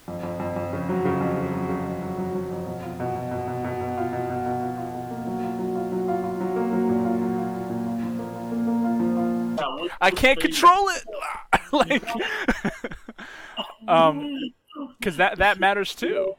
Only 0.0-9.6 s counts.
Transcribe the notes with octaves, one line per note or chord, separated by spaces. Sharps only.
F2
F2
F2
F2
C#3
F#3
C#3
F2
C#3
F#3
C#3
F2
F#3
F#3
F#3
F2
B2
F4
B2
B2
B2
B2
B2
B2
F4
B2
B2
B2
F4
F4
B2
A#3
F#3
F4
F#3
F4
F#3
F4
F4
F#3
A#3
F#3
A#2
F4
F#3
F4
F4
A#2
F4
F3
A#3
F4
A#3
A#3
F4
F3
F4